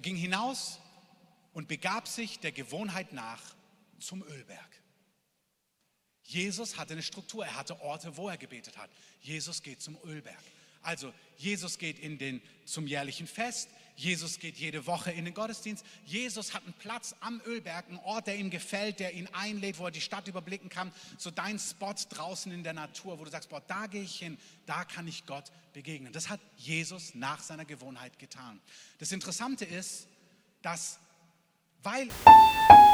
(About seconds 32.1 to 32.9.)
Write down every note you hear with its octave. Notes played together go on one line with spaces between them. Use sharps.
A5
G#5